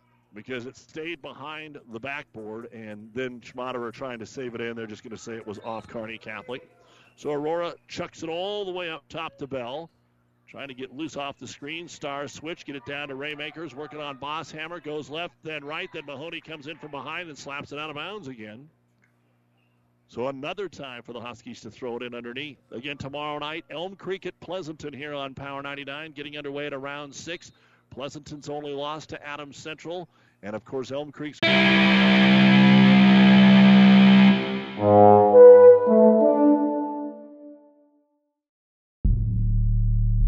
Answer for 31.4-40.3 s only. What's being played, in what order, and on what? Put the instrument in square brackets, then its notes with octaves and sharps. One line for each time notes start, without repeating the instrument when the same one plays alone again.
[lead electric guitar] G3 E4
[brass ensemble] G#2
B4
A3
D4
[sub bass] D1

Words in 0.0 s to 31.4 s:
because it stayed behind the backboard, and then Schmaderer trying to save it in. They're just going to say it was off Kearney Catholic. So Aurora chucks it all the way up top to Bell. Trying to get loose off the screen. Star switch, get it down to Raymakers. Working on Bosshammer, Goes left, then right. Then Mahoney comes in from behind and slaps it out of bounds again. So another time for the Huskies to throw it in underneath. Again tomorrow night, Elm Creek at Pleasanton here on Power 99, getting underway at around 6. Pleasanton's only lost to Adams Central. And of course, Elm Creek's